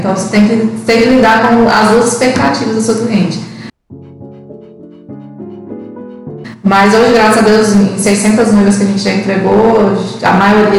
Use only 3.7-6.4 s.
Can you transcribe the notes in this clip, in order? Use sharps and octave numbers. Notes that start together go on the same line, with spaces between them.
F#2 C#3 F3 A3
C#3 G#3 C#4 F#4 A4
F3 A3 F4 G#4 D5
F3 A3 D4
C#3 G#3 D4 G#4
G#2 F#3 C#4 F4
A2 F#3 B3 D4 G#4
G#3 B3 F#4 B4
D3 F#3 A3 F4